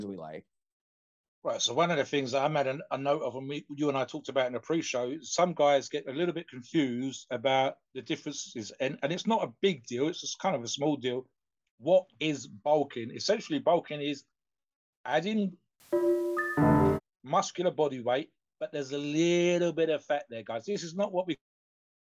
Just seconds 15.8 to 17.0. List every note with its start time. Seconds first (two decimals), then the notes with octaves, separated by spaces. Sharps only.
15.93 F4 D5
16.37 D#6 A6
16.57 F1 D3
16.80 G4